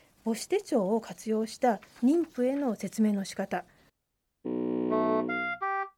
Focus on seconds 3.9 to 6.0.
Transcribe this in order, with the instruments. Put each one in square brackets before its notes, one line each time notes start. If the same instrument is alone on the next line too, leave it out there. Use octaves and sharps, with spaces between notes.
[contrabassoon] B1
[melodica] A3
F5
G4